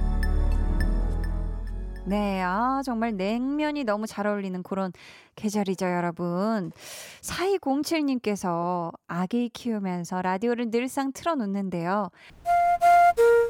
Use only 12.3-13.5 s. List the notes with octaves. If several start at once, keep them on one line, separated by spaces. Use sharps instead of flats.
F5
F5
A#4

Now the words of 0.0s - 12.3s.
네, 아, 정말 냉면이 너무 잘 어울리는 그런 계절이죠, 여러분. 4207님께서 아기 키우면서 라디오를 늘상 틀어놓는데요.